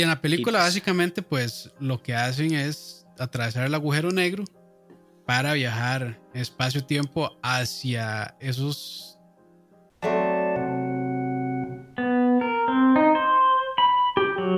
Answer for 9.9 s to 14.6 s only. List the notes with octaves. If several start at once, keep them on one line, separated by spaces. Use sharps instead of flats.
F#3 A3 C4 D5 A5
C3 F#5
B3
A#4
C4
D#4
C5
B5
G4
F#3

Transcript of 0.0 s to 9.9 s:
en la película pues básicamente pues lo que hacen es atravesar el agujero negro para viajar espacio-tiempo hacia esos